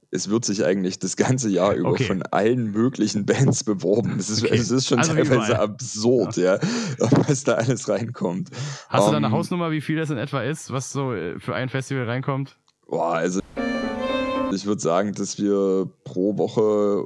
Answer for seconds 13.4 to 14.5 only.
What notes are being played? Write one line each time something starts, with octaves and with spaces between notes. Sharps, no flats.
A#3 C4 D5
C4
A3 B3
C5
C4 D4
C#4
C4 D4